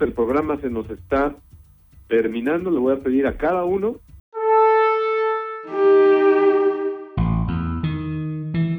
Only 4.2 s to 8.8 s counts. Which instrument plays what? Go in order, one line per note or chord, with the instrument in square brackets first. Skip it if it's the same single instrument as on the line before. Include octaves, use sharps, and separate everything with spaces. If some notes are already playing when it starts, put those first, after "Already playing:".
[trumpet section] A4
[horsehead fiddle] D#4 G4
[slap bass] A1
E2
D#3
E3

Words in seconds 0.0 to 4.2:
El programa se nos está terminando. Le voy a pedir a cada uno